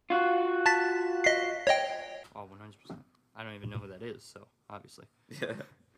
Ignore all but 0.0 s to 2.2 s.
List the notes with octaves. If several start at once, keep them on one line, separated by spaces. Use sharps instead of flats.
F4 F#4
A5 A6 B6
D#5 B6 C7
C#5 D#5 G5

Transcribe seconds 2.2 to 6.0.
Oh, 100%. I don't even know who that is, so obviously. Yeah.